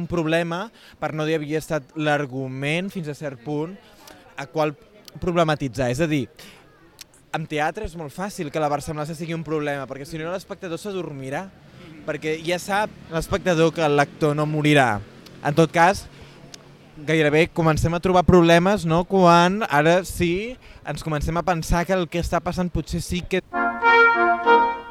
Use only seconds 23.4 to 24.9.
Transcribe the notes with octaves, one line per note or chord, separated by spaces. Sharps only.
A#3 C#4 F4
C4 F#4 A#4
A#3 F4
A3 C4 D#4 A#4